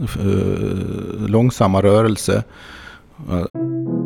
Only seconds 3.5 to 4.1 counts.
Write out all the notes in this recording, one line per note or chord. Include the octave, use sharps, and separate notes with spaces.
C3 E4
F3 G#3 B3